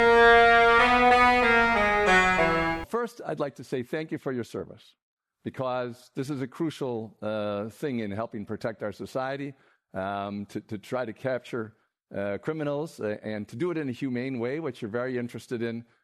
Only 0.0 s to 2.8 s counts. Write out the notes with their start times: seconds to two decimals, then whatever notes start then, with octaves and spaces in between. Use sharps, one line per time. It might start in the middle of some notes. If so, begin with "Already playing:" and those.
Already playing: A#3
0.79 B3
1.10 B3
1.42 A#3
1.74 G#3
2.06 F#3
2.38 E3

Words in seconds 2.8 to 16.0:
first, I'd like to say thank you for your service because this is a crucial thing in helping protect our society um, to, to, try to capture uh, criminals uh, and to do it in a humane way, which you're very interested in.